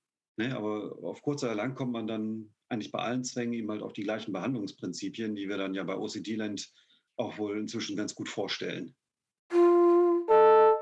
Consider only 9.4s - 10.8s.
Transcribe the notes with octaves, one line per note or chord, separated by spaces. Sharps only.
F4
A4 D#5